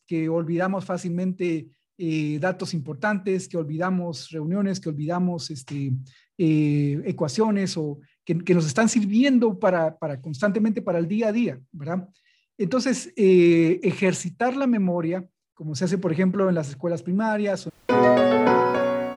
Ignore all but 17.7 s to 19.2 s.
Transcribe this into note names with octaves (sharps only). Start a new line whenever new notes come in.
B2 G#3 B3 B4
D#5
C#5
A4
B2 F#3 C#4 B4
C#5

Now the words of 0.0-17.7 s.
Que olvidamos fácilmente eh, datos importantes, que olvidamos reuniones, que olvidamos este, eh, ecuaciones o que, nos están sirviendo para, para, constantemente para el día a día, ¿verdad? Entonces, eh, ejercitar la memoria, como se hace, por ejemplo, en las escuelas primarias o